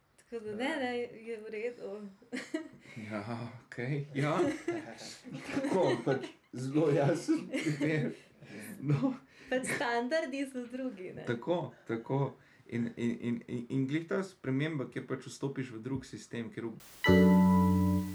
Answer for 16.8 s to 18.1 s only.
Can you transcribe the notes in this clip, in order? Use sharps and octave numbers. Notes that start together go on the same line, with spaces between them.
F#2 D4 A4 B5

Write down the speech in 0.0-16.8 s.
Tako da ne, ne, je v redu. Ja, ok. Ja, tako pač zelo jasen primer. No. Pač standardi so drugi. Ne? Tako, tako. In, in, in, in, in glej ta sprememba, kjer pač vstopiš v drug sistem, ker